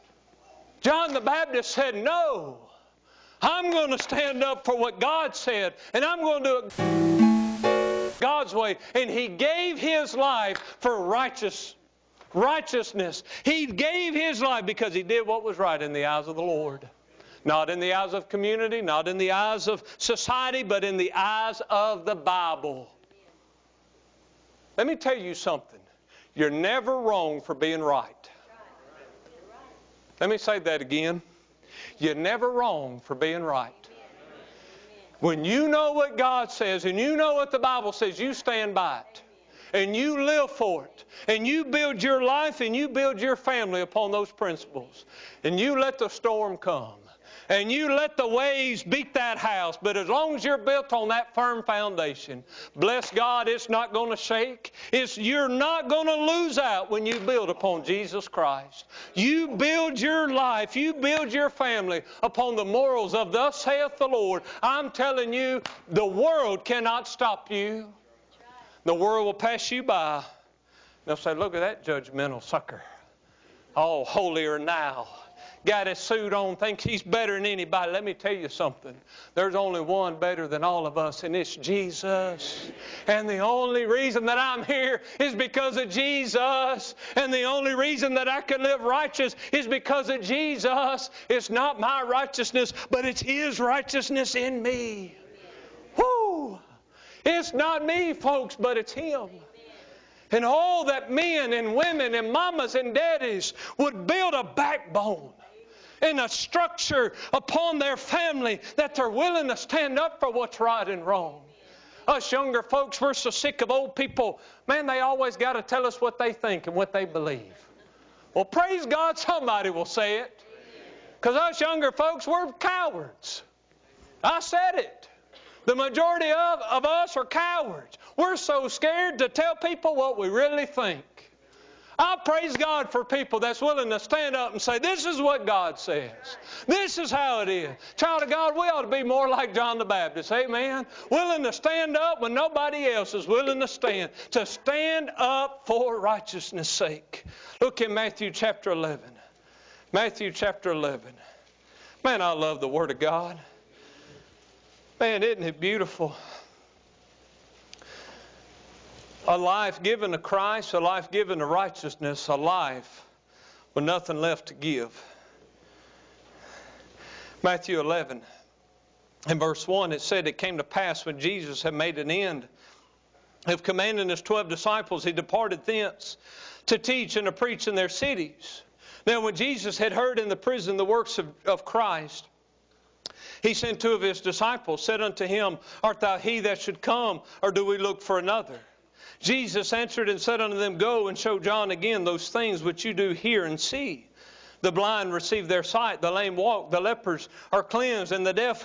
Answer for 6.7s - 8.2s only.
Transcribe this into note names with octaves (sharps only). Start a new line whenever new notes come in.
G#2 E3 G3 F#4
A3 G#5
F#4 A#4 C5 D5 F5 G#5